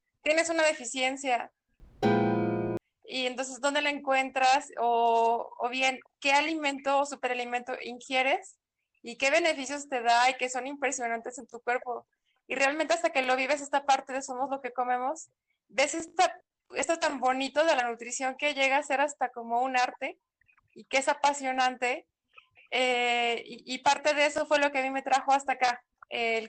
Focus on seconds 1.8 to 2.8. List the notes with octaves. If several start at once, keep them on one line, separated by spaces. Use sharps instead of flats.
A#2 F3 G#3 B3 E4 G5